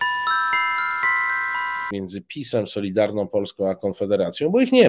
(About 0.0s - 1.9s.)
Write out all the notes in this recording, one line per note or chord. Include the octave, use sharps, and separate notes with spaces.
B5 A6
E6 G6
B5 C7
F6
C6 B6
G6
B5